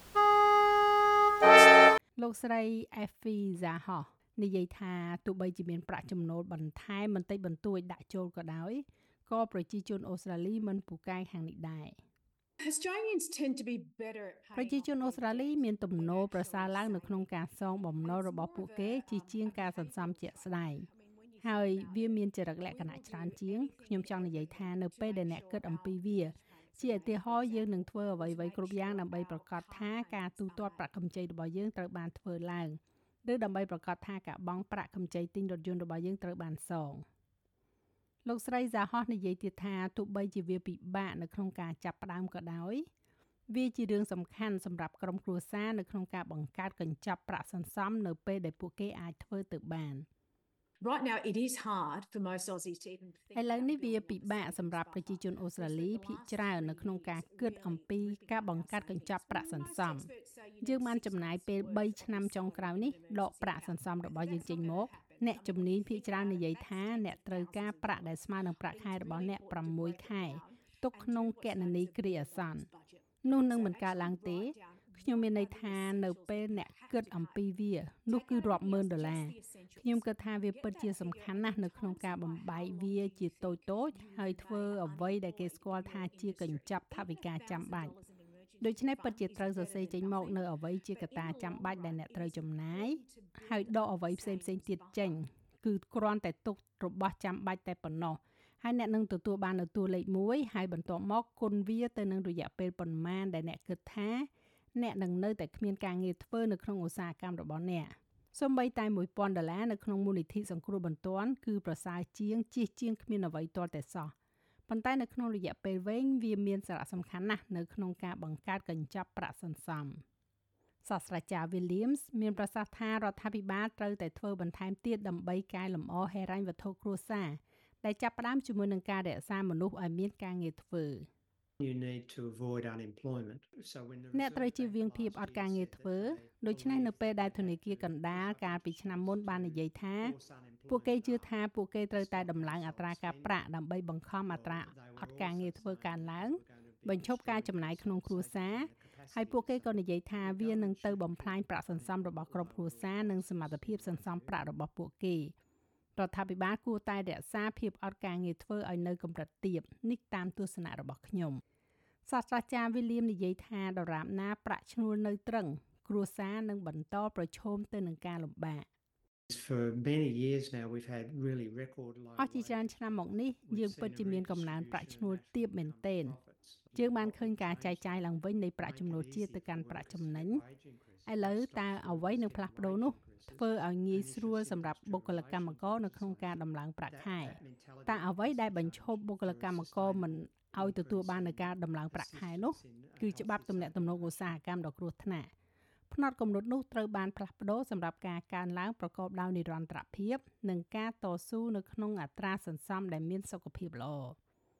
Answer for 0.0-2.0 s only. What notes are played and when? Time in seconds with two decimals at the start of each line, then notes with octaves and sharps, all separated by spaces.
0.15 G#4
1.42 F#2 A4 D#5 G5